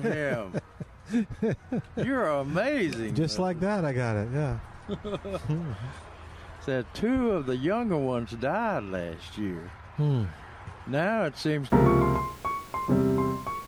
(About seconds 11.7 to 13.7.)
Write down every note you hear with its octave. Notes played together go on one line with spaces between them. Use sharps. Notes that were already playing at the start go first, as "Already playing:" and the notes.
C#2 C3 F3 A#3 A#5
C#6
C6
C6
C#6
C6
E2 C3 G3 C4
C6
C#6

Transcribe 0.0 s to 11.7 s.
him. You're amazing. Just like that, I got it. Yeah. Said two of the younger ones died last year. Hmm. Now it seems